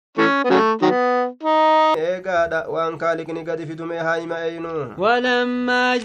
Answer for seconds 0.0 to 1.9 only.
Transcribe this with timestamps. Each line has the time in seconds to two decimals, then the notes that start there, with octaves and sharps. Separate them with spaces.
0.18 E3 A3 C#4
0.44 B3
0.50 C#3 F#3 A3
0.82 D#3 F#3 B3
1.43 D#4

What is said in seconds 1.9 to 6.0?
eegaadha waan kaaliqni gadi fidu mee haayima eynu walammaa